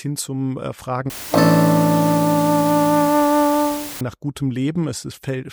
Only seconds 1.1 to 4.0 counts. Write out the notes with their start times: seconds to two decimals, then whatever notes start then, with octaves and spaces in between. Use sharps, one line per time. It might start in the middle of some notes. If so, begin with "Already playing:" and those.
1.34 A1 D4 A4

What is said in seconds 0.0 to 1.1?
hin zum äh, Fragen